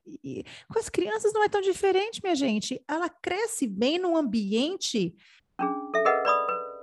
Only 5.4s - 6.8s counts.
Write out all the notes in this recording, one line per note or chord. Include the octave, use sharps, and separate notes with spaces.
C#4 D4 G#4
A4 E5
G#4 A#4 B4 D#5 F#5
B4 D5 B5 D#6
B4